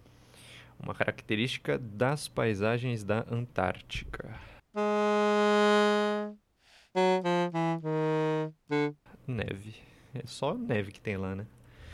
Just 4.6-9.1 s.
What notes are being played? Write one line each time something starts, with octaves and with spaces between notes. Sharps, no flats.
G#3
F#3
F3
E3
D#3
D3